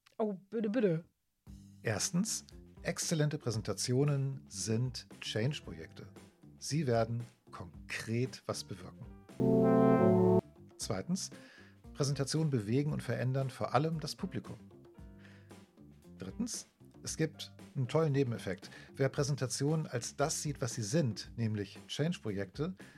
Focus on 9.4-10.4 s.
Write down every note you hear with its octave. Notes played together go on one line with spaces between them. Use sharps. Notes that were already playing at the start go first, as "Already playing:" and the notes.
Already playing: C3 F#3 A3
C4
A2 F#3 A3